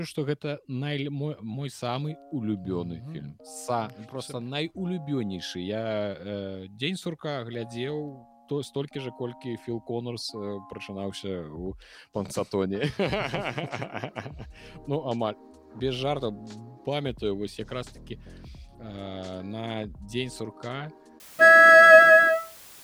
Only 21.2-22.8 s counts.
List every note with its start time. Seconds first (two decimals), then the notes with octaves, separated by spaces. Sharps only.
21.41 E5 G#6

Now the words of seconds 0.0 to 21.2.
што гэта най мой, мой самы улюбёны mm -hmm. фільм. Са просто найулюбёнейшы. Я э, дзень сурка глядзеў то столькі же колькі філ конурс э, прачынаўся у панцатоне ну амаль. Без жарта памятаю вось якраз таки э, на дзень сурка